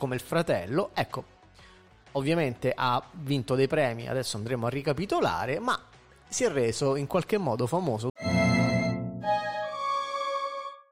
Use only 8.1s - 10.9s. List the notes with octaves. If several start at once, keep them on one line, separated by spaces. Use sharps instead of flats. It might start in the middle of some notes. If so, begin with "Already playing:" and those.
B1 F2 A#2 F#3 E5 C7
D#5 G#5
C#5 C#6 D6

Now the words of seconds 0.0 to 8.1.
come il fratello. Ecco, ovviamente ha vinto dei premi, adesso andremo a ricapitolare, ma si è reso in qualche modo famoso